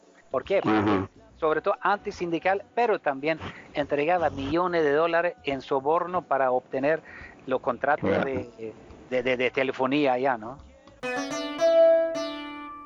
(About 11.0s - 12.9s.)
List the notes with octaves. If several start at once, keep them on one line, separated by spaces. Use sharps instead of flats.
B3
C#4
D4
E4
D4